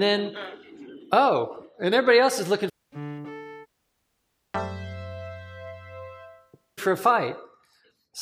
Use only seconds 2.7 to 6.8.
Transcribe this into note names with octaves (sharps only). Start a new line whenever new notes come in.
D3
A4
F#2 G3 A3 C5 E5